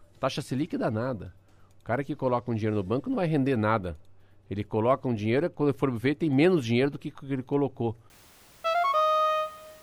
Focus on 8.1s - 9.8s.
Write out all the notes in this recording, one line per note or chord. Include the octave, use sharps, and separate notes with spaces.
E5
F5
C#6
D#5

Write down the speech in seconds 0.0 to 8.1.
Taxa Selic dá nada. O cara que coloca um dinheiro no banco não vai render nada. Ele coloca um dinheiro, quando for ver, tem menos dinheiro do que ele colocou,